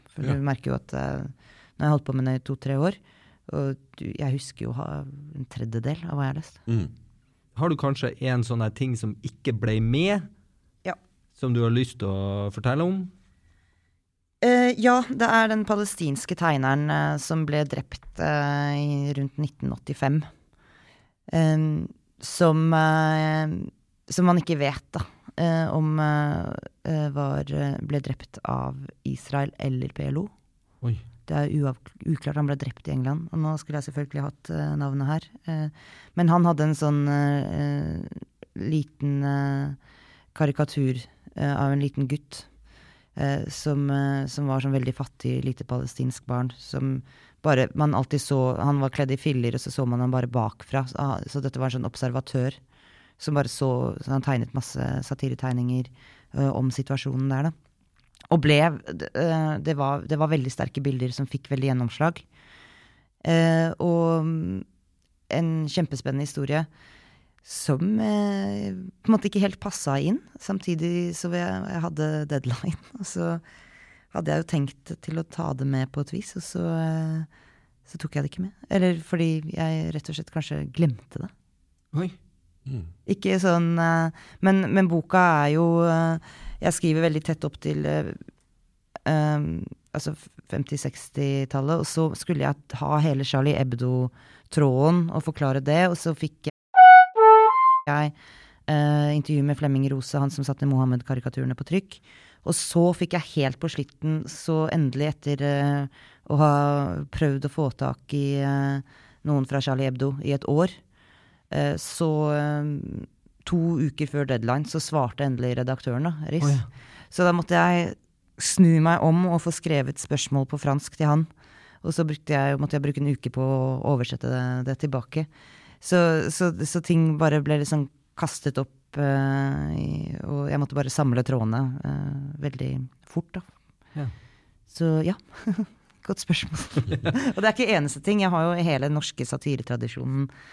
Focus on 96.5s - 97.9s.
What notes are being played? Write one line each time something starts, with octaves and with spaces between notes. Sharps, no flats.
F#5
A4
C6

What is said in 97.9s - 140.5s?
jeg eh, intervju med Flemming Rose, han som satte Mohammed-karikaturene på trykk. Og så fikk jeg helt på slitten, så endelig etter eh, å ha prøvd å få tak i eh, noen fra Charlie Hebdo i et år, så to uker før deadline så svarte endelig redaktøren, da, Riss. Oh, ja. Så da måtte jeg snu meg om og få skrevet spørsmål på fransk til han. Og så jeg, måtte jeg bruke en uke på å oversette det, det tilbake. Så, så, så ting bare ble liksom kastet opp, eh, og jeg måtte bare samle trådene eh, veldig fort, da. Ja. Så ja. Godt spørsmål. og det er ikke eneste ting. Jeg har jo hele den norske satiretradisjonen